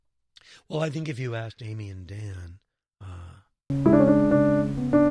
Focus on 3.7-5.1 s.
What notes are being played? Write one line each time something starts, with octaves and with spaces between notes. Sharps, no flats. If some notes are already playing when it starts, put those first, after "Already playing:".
Already playing: C#3
G#3 E4
D4
C#4
D4
C#3 D4
B3
D4